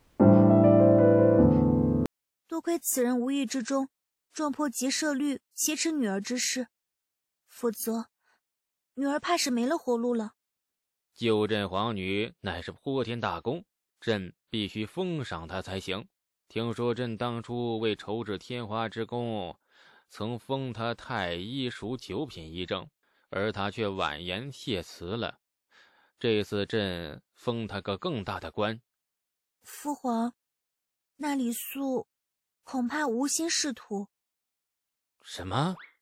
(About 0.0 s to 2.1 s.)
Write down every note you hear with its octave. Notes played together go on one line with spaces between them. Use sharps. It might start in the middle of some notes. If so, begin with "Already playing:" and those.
A2 E3 G3 D4 C5
E5
D5
C5
B4
C5
E2 D3 A3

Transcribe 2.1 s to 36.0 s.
多亏此人无意之中撞破劫舍律挟持女儿之事，否则女儿怕是没了活路了。救朕皇女乃是泼天大功。朕必须封赏他才行。听说朕当初为筹治天花之功，曾封他太医署九品医正，而他却婉言谢辞了。这次朕封他个更大的官。父皇，那李素恐怕无心仕途。什么？